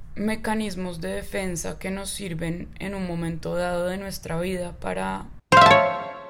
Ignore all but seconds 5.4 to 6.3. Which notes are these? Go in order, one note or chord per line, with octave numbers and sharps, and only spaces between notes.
C5 C#5 E5 F5 A5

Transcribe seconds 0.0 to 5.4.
mecanismos de defensa que nos sirven en un momento dado de nuestra vida para